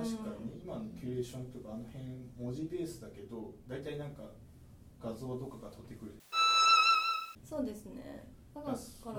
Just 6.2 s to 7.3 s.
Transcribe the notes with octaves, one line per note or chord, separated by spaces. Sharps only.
E6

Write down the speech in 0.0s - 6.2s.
確かに今のキュレーションとかあの辺文字ベースだけど大体なんか画像とかが取ってくる。